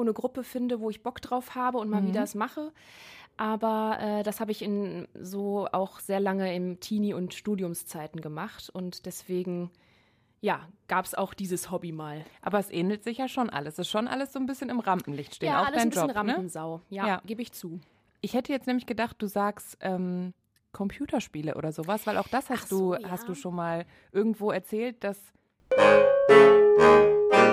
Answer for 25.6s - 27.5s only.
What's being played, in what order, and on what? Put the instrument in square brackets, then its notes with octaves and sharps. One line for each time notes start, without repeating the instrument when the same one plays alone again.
[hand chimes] C5
[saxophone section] G#2 D#3 G#3 [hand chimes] C#5
[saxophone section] C#3 F3 A3 [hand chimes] G#4
[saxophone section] D#2 D#3 G#3
A#2 G3 C4 D#4 G4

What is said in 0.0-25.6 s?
eine Gruppe finde, wo ich Bock drauf habe und mal wieder es mache. Aber äh, das habe ich in so auch sehr lange im Teenie- und Studiumszeiten gemacht. Und deswegen, ja, gab es auch dieses Hobby mal. Aber es ähnelt sich ja schon alles. Es ist schon alles so ein bisschen im Rampenlicht stehen. ja, auch alles dein ein bisschen Job, ne? Rampensau. Ja, Ja. gebe ich zu. Ich hätte jetzt nämlich gedacht, du sagst ähm, Computerspiele oder sowas, weil auch das hast so, du ja. hast du schon mal irgendwo erzählt, dass